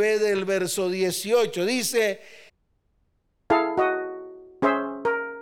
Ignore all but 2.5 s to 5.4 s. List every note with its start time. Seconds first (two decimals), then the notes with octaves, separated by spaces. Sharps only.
3.50 E4 G#4 A4 F5
3.78 F#4 D#5
4.62 C#4 G#4 C5 E5
5.05 A#4